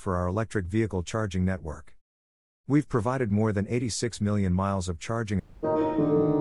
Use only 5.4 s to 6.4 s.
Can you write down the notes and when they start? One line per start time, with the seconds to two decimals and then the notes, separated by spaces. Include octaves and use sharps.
5.63 D#3 D#4
5.81 D#4
5.98 D3 D#3
6.16 D#3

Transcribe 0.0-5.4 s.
for our electric vehicle charging network. We've provided more than 86 million miles of charging